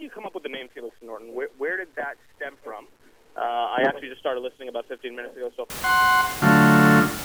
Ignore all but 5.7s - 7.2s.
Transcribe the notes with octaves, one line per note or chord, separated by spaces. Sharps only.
F#5 C6
D3 F#3 A3 F4